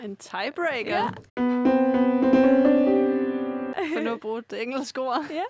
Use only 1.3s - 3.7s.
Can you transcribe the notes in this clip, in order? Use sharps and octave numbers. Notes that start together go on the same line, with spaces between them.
B3
C4
B3
C4
C4
C#4
D4
G4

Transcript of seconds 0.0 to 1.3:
En tiebreaker, ja.